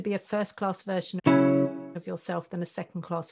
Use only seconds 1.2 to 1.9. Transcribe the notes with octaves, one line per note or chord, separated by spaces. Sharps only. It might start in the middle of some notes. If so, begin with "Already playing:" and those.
C#3 F#3 C#4 E4